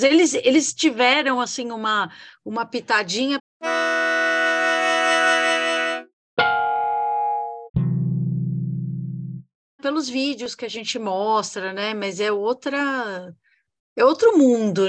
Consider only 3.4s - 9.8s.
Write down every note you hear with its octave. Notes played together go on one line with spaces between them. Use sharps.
B3 E4 F#4
A#4 F5 F#5 G#5
C3 E3 F#3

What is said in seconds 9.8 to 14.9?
pelos vídeos que a gente mostra, né? Mas é outra é outro mundo,